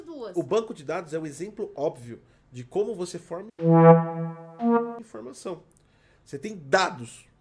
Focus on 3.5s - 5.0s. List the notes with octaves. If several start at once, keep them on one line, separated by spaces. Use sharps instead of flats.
E3
A#3